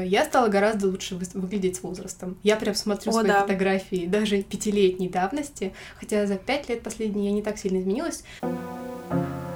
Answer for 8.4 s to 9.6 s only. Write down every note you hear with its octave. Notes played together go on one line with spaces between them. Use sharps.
F#2 F3 B3
F2 C#3 F3